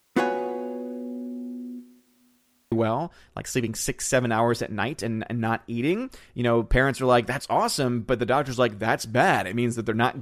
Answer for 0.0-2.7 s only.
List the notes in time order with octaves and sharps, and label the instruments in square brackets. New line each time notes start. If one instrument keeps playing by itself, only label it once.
[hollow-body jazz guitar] B3 F4 F#4 B4 C#5 G#5